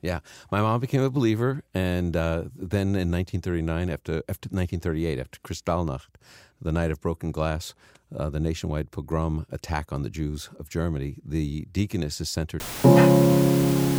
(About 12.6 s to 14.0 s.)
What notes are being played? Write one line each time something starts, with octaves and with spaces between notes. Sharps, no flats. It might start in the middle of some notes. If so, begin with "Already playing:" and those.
C#3 F3 G#3